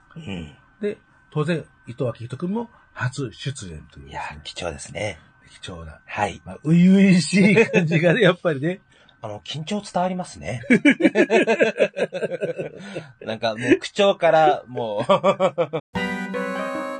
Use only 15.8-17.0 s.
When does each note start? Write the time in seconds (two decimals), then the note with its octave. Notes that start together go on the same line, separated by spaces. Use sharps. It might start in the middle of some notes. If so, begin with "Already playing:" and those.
15.95 F#3 G3 B3 B4 G5 A#5 B5
16.34 C4 B4 C#5
16.55 D#5 G5
16.75 D#4